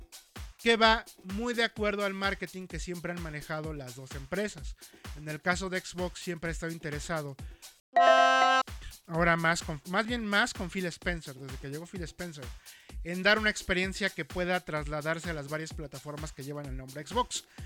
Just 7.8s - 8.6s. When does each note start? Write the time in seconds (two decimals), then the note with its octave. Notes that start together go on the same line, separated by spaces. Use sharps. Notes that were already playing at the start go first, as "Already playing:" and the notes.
7.96 C4 F5
8.07 E5
8.18 F5
8.42 F#5